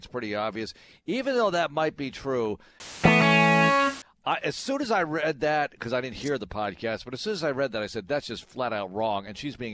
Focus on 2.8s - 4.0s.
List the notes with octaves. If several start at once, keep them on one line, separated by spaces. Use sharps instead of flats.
E3 A3 B3
C#4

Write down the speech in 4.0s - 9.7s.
I, as soon as I read that, because I didn't hear the podcast, but as soon as I read that, I said, that's just flat out wrong, and she's being